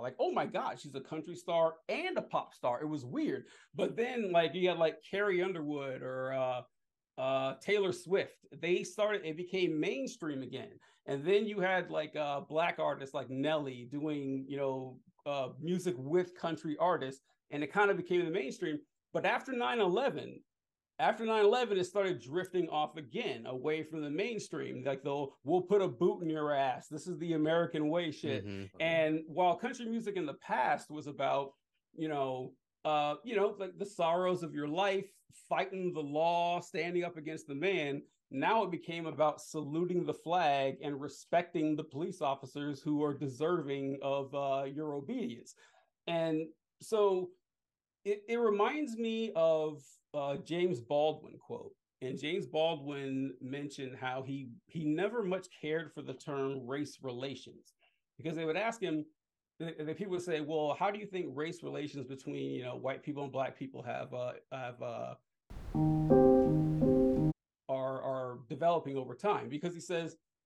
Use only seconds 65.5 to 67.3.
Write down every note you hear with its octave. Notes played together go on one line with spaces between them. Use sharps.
D#3
C4 G4
D#3
C4 G4
D#3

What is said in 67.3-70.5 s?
are are developing over time?" Because he says,